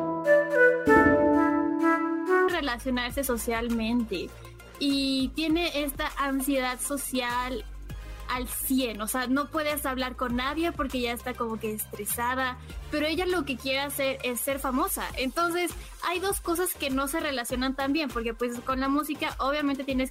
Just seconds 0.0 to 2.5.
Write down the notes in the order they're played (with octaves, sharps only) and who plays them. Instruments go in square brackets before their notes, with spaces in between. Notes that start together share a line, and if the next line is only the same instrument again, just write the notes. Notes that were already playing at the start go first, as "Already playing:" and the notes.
Already playing: [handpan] E4
[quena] D5
D5
B4
[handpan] D4 [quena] A4
[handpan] E4
D4
[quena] E4
E4
F#4